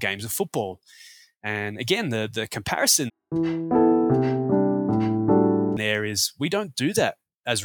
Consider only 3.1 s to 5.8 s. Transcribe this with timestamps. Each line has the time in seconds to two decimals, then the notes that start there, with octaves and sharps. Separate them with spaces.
3.32 E3
3.71 B3 E4 A4
4.09 C3
4.49 G3 D4
4.89 A2
5.28 G3 D4 F#4 A4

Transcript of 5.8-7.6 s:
there is we don't do that as